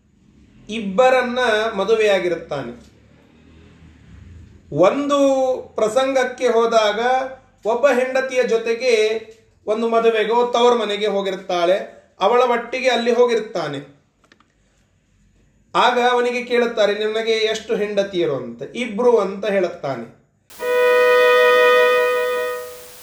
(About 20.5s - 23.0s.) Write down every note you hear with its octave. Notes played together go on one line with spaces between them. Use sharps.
B4 D#5